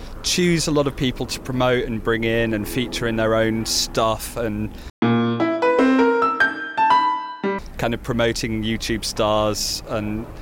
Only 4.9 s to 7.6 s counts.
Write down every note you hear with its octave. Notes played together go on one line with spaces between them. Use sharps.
A#2
E4
B4
C4
A#4
E6
G6
A5
B5
G3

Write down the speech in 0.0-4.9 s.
choose a lot of people to promote and bring in and feature in their own stuff and